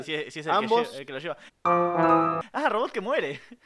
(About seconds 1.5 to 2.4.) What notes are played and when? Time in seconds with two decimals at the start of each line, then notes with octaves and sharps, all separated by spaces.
1.65 F3 D6
1.94 E3
2.03 E6
2.09 D#6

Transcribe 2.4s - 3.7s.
Ah, robot que muere.